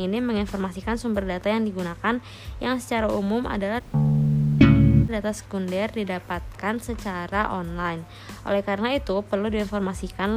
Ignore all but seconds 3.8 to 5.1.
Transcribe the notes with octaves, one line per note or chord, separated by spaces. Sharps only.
D2
C#2 A2 C#4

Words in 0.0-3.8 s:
ini menginformasikan sumber data yang digunakan yang secara umum adalah